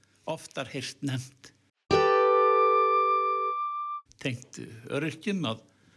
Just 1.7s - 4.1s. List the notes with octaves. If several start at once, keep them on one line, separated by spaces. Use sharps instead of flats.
G4 A4 B4 D6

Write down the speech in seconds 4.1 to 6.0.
tengt öryrkjum að,